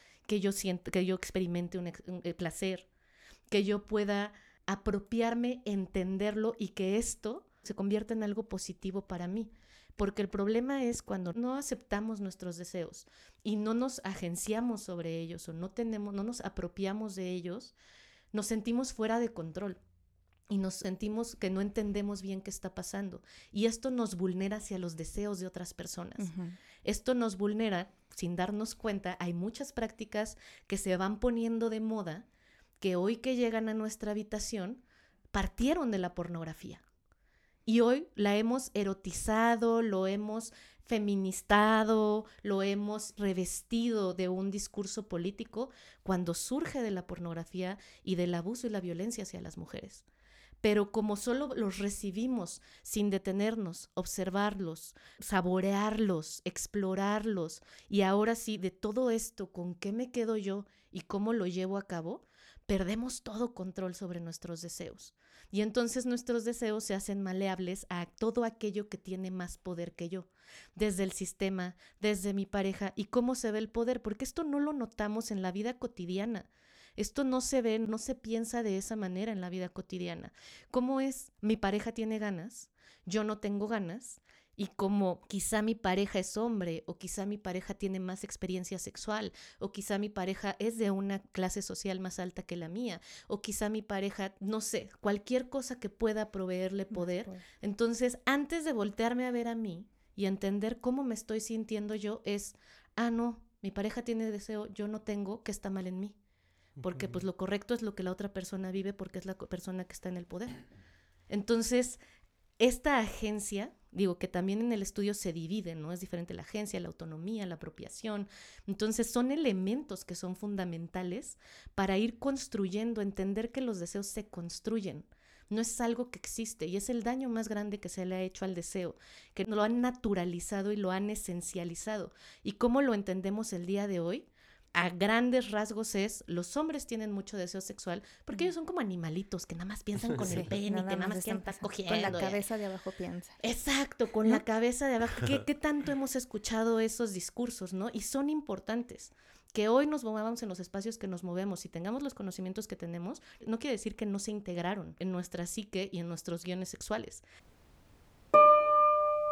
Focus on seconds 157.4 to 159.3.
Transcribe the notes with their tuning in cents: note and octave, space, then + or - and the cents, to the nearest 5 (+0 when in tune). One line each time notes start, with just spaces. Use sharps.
D5 +35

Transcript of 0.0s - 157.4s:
que yo, sienta, que yo experimente un, eh, placer, que yo pueda apropiarme, entenderlo y que esto se convierta en algo positivo para mí? Porque el problema es cuando no aceptamos nuestros deseos y no nos agenciamos sobre ellos o no tenemos, no nos apropiamos de ellos, nos sentimos fuera de control y nos sentimos que no entendemos bien qué está pasando. Y esto nos vulnera hacia los deseos de otras personas. Esto nos vulnera sin darnos cuenta. Hay muchas prácticas que se van poniendo de moda que hoy que llegan a nuestra habitación partieron de la pornografía. Y hoy la hemos erotizado, lo hemos feministado, lo hemos revestido de un discurso político cuando surge de la pornografía y del abuso y la violencia hacia las mujeres. Pero como solo los recibimos sin detenernos, observarlos, saborearlos, explorarlos, y ahora sí, de todo esto, ¿con qué me quedo yo y cómo lo llevo a cabo? Perdemos todo control sobre nuestros deseos. Y entonces nuestros deseos se hacen maleables a todo aquello que tiene más poder que yo, desde el sistema, desde mi pareja y cómo se ve el poder, porque esto no lo notamos en la vida cotidiana. Esto no se ve, no se piensa de esa manera en la vida cotidiana. ¿Cómo es? Mi pareja tiene ganas, yo no tengo ganas, y como quizá mi pareja es hombre o quizá mi pareja tiene más experiencia sexual o quizá mi pareja es de una clase social más alta que la mía o quizá mi pareja, no sé, cualquier cosa que pueda proveerle poder. Entonces, antes de voltearme a ver a mí y entender cómo me estoy sintiendo yo es, ah, no, mi pareja tiene deseo, yo no tengo, que está mal en mí. Porque pues lo correcto es lo que la otra persona vive porque es la persona que está en el poder. Entonces, esta agencia, digo que también en el estudio se divide, ¿no? Es diferente la agencia, la autonomía, la apropiación. Entonces son elementos que son fundamentales para ir construyendo, entender que los deseos se construyen. No es algo que existe y es el daño más grande que se le ha hecho al deseo, que lo han naturalizado y lo han esencializado. ¿Y cómo lo entendemos el día de hoy? A grandes rasgos es, los hombres tienen mucho deseo sexual porque ellos son como animalitos que nada más piensan con el pene, que nada más quieren estar cogiendo. Con la cabeza de abajo piensa. Exacto, con la cabeza de abajo. ¿Qué, ¿Qué, tanto hemos escuchado esos discursos, no? Y son importantes. Que hoy nos movamos en los espacios que nos movemos y tengamos los conocimientos que tenemos, no quiere decir que no se integraron en nuestra psique y en nuestros guiones sexuales.